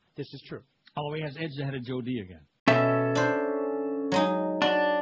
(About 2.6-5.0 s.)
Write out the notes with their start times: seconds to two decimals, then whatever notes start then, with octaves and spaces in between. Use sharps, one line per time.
2.68 B2 C#4 A4 E5
3.15 D4 C5
4.12 F#3 G#3 D#4
4.62 D4 F#4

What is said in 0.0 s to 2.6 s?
This is true. Although he has edged ahead of Joe D again.